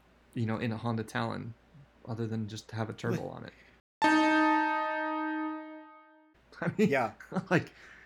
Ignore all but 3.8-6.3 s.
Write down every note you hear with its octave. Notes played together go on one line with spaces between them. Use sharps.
D#4 A5